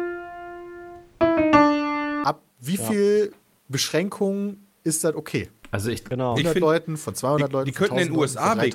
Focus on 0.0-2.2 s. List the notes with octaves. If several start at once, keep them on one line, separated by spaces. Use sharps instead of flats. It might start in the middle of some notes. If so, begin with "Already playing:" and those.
Already playing: F4
E4
D#4
D4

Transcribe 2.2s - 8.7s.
Ab wie Ja. viel Beschränkungen ist das okay? Also ich, Genau. Ich 100 find, Leuten, von 200 Die, Leuten, die könnten den 1000 Leuten, von USA-Weg